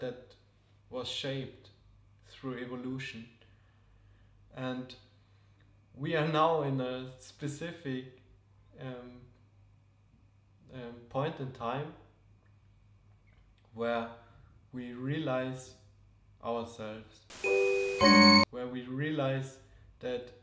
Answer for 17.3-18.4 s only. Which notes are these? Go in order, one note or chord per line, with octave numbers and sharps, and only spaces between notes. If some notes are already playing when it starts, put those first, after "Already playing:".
G4 B4 D5 D#7
G2 F#3 G#3 D4 C6 A#6 C#7